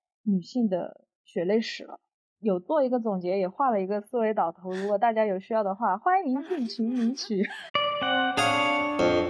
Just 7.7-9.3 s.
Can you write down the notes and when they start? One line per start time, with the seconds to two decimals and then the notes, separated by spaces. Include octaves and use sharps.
7.75 D5
8.02 C4 F#5
8.37 D4 G#4 C#5 F5 D#6
8.99 F2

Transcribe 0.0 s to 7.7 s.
女性的血泪史了。有做一个总结，也画了一个思维导图。如果大家有需要的话，欢迎进群领取。